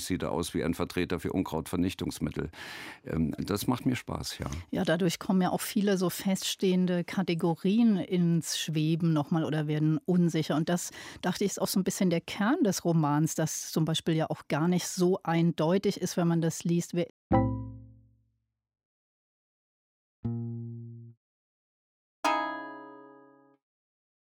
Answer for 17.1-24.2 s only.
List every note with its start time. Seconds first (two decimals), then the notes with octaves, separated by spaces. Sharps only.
17.31 B1 A2 C4 B5
20.25 A#2
22.24 C#3 D#4 E4 G#4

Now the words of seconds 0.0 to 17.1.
sieht er aus wie ein Vertreter für Unkrautvernichtungsmittel. Ähm, das macht mir Spaß, ja. Ja, dadurch kommen ja auch viele so feststehende Kategorien ins Schweben nochmal oder werden unsicher. Und das, dachte ich, ist auch so ein bisschen der Kern des Romans, dass zum Beispiel ja auch gar nicht so eindeutig ist, wenn man das liest. Wer